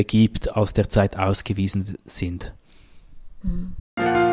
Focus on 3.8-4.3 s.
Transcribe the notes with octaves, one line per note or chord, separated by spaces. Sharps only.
A#2 F3 A#3 F5
F#5
F4 F5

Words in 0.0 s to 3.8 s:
gibt, als derzeit ausgewiesen sind. Hm.